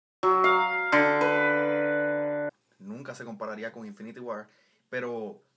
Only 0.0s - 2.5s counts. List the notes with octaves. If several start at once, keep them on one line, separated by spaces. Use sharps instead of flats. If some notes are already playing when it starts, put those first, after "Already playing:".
F#3
F5
D3
B4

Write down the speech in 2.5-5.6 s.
nunca se compararía con Infinity War, pero